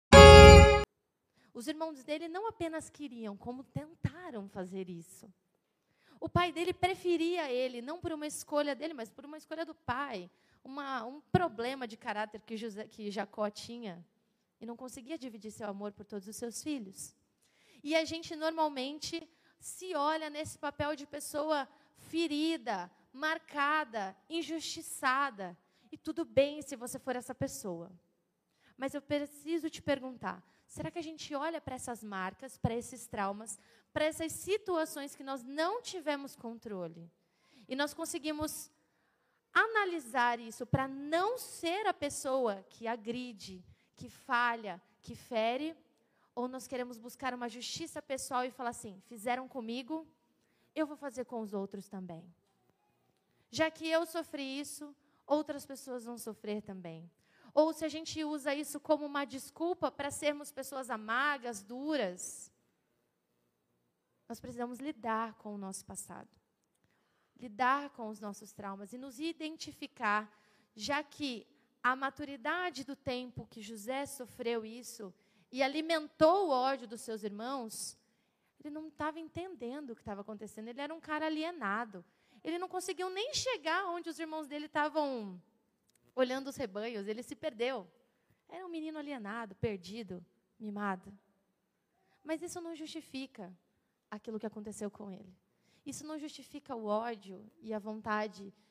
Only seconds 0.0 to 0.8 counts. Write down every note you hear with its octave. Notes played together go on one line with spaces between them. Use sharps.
B1 E2 G#4 C#5 F6 D7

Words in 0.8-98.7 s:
Os irmãos dele não apenas queriam, como tentaram fazer isso. O pai dele preferia ele, não por uma escolha dele, mas por uma escolha do pai. Uma, um problema de caráter que, José, que Jacó tinha. E não conseguia dividir seu amor por todos os seus filhos. E a gente normalmente se olha nesse papel de pessoa ferida, marcada, injustiçada. E tudo bem se você for essa pessoa. Mas eu preciso te perguntar: será que a gente olha para essas marcas, para esses traumas, para essas situações que nós não tivemos controle? E nós conseguimos analisar isso para não ser a pessoa que agride, que falha, que fere? Ou nós queremos buscar uma justiça pessoal e falar assim: fizeram comigo, eu vou fazer com os outros também. Já que eu sofri isso, outras pessoas vão sofrer também. Ou se a gente usa isso como uma desculpa para sermos pessoas amargas, duras. Nós precisamos lidar com o nosso passado. Lidar com os nossos traumas e nos identificar, já que a maturidade do tempo que José sofreu isso e alimentou o ódio dos seus irmãos, ele não estava entendendo o que estava acontecendo. Ele era um cara alienado. Ele não conseguiu nem chegar onde os irmãos dele estavam olhando os rebanhos. Ele se perdeu. Era um menino alienado, perdido, mimado. Mas isso não justifica aquilo que aconteceu com ele. Isso não justifica o ódio e a vontade